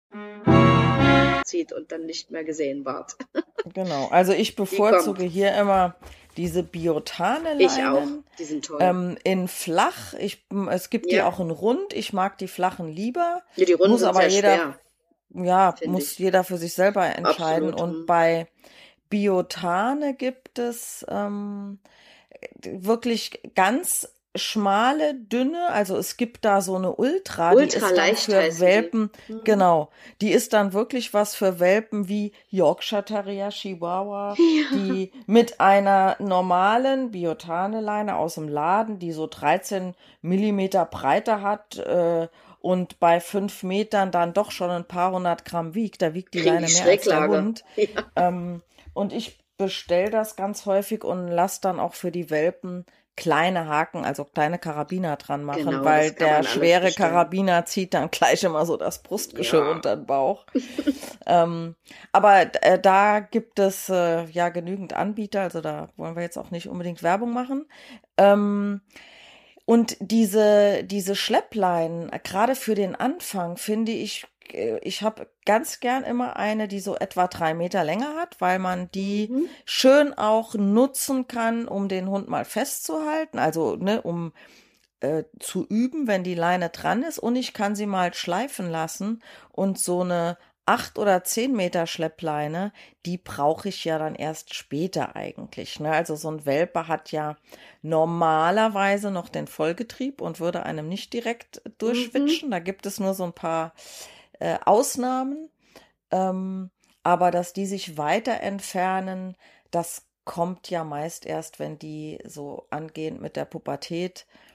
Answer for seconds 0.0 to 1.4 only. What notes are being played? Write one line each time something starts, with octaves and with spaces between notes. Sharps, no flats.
G#3
F2 C3 E3 A#3 E4 C#5
C2 C#4 F4